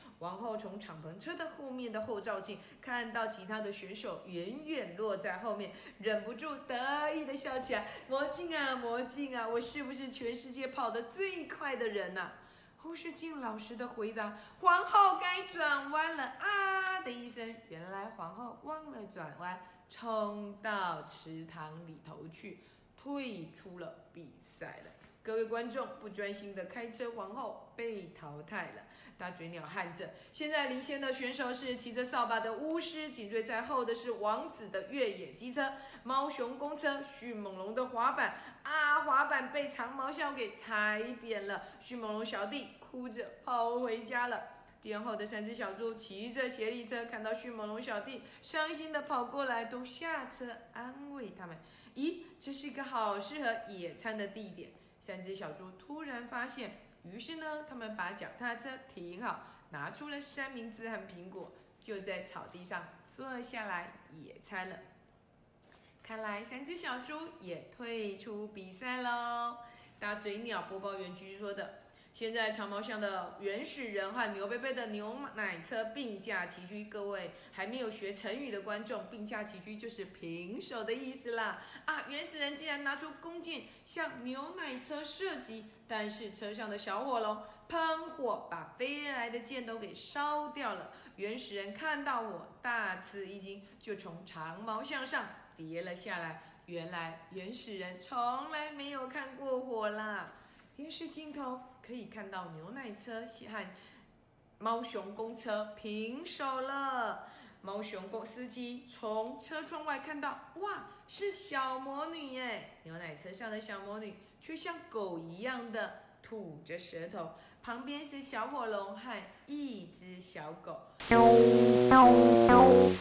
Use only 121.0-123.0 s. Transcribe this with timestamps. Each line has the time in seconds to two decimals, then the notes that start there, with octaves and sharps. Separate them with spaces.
121.11 B2 A#3
121.91 C4
122.02 A#2 B3
122.49 F#2 B3
122.60 C4
122.71 B3